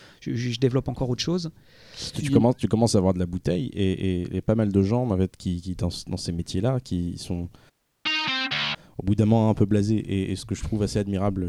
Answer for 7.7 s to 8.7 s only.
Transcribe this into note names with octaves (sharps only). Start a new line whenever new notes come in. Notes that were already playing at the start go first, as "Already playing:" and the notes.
D#4 A#5
C4
D2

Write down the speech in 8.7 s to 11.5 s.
au bout d'un moment un peu blasés et, et ce que je trouve assez admirable